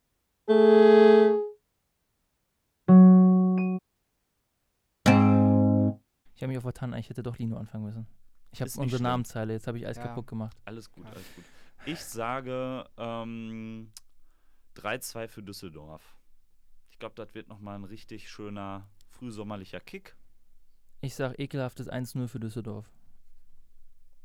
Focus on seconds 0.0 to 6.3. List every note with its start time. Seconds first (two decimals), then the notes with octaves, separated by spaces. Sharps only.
0.49 A3 G#4
2.88 F#3
3.58 D#7
5.06 G#2 C4